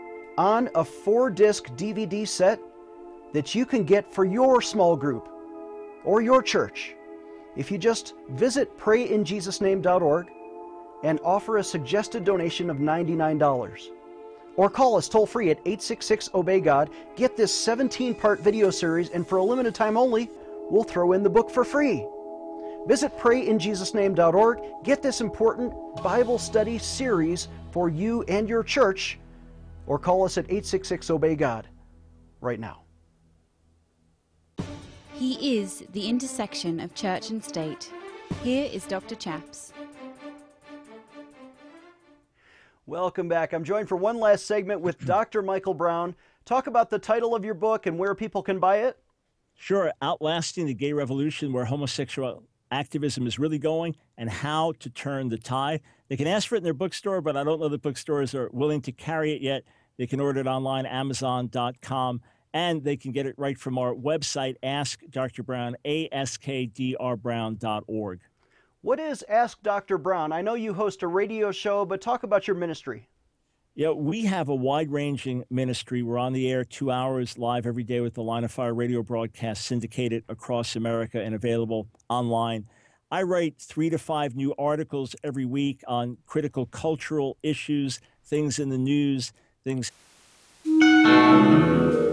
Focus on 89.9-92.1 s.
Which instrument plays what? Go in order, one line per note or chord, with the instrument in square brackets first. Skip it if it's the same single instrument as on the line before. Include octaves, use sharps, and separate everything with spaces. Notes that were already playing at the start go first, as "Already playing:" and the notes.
[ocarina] D#4
[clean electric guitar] F#5
B2 A3
C#2
E2
[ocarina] A#4